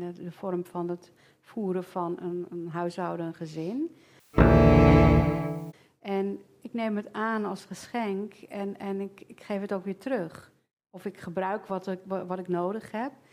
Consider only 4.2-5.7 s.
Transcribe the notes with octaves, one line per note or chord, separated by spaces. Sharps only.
A#1 D#2 D3 E3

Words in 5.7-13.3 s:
En ik neem het aan als geschenk en, en ik, ik geef het ook weer terug. Of ik gebruik wat ik, wat ik nodig heb.